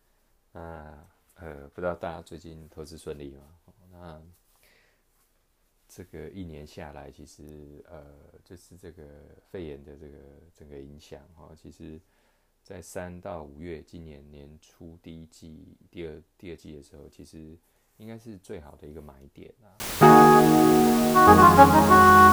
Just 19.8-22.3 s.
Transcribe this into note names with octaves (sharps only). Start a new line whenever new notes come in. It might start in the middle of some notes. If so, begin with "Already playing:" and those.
D#3 A#3 D#4 F#4 G#4
F#4
F2 D#3 G#3 G#4
F#4
F4
C#4
D#4
F#4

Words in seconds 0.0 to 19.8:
那呃，不知道大家最近投资顺利吗？那这个一年下来，其实呃，就是这个肺炎的这个整个影响哈，其实，在三到五月，今年年初第一季、第二第二季的时候，其实应该是最好的一个买点啦。